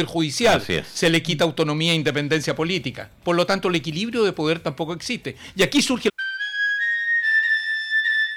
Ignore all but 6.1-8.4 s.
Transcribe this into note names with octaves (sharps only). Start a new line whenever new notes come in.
G6
G#6
A#6
A6
A#6
A6
A#6
A6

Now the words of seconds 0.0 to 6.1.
Judicial, se le quita autonomía e independencia política. Por lo tanto, el equilibrio de poder tampoco existe. Y aquí surge